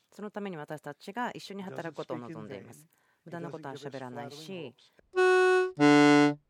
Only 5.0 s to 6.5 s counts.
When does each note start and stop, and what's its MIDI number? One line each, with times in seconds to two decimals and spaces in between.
5.16 5.65 66
5.80 6.27 50